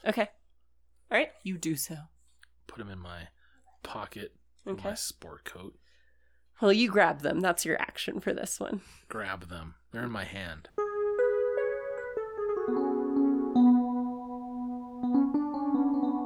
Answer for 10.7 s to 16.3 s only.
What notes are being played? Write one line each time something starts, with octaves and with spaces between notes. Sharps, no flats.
G#4
B4
C#5
B4
A4
G#4
G#4
F#4
B3
C#4
C#4
B3
B3
C#4
D4
C#4
B3
C#4
B3